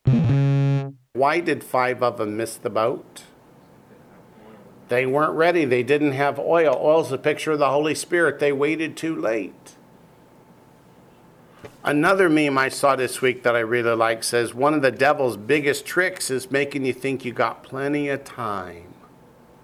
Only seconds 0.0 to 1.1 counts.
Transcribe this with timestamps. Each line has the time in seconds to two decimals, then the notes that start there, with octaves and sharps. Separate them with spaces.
0.07 C3
0.13 A#3
0.18 E3
0.24 A#2
0.29 C#3